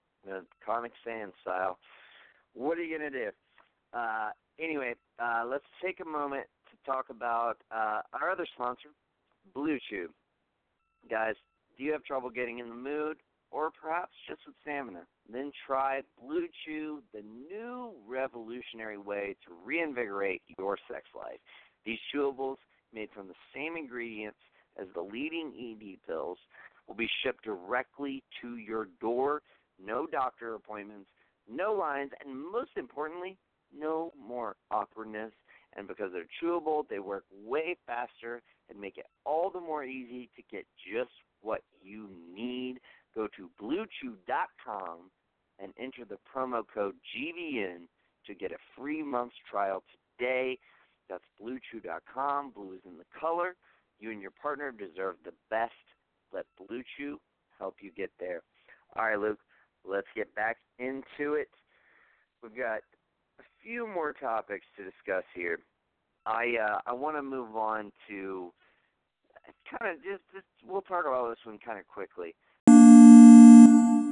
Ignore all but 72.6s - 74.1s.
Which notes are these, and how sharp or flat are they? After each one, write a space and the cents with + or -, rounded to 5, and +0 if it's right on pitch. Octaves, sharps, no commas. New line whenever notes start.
A#3 +0 D4 +0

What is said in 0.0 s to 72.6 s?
the comic sans style. What are you gonna do? Uh, anyway, uh, let's take a moment to talk about uh, our other sponsor, Blue Chew. Guys, do you have trouble getting in the mood, or perhaps just with stamina? Then try Blue Chew, the new revolutionary way to reinvigorate your sex life. These chewables, made from the same ingredients as the leading ED pills, will be shipped directly to your door. No doctor appointments, no lines, and most importantly, no more awkwardness. And because they're chewable, they work way faster and make it all the more easy to get just what you need. Go to bluechew.com and enter the promo code GVN to get a free month's trial today. That's bluechew.com. Blue is in the color. You and your partner deserve the best. Let Blue Chew help you get there. All right, Luke, let's get back into it. We've got a few more topics to discuss here. I uh, I want to move on to kind of just, just we'll talk about this one kind of quickly.